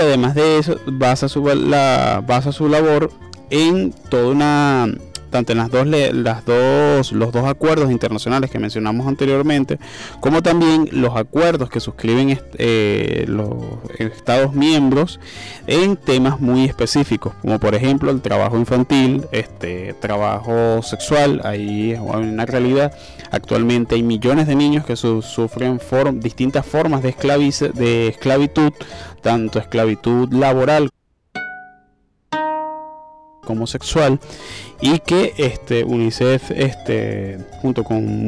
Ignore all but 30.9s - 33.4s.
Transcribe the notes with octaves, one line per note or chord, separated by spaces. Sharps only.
F#5
D#4